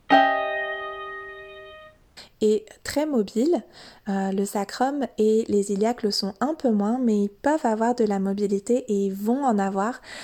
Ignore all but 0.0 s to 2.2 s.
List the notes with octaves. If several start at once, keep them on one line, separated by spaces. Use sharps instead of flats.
C#4 G4 D#5 E5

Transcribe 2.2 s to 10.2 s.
est très mobile, euh, le sacrum et les iliaques le sont un peu moins mais ils peuvent avoir de la mobilité et ils vont en avoir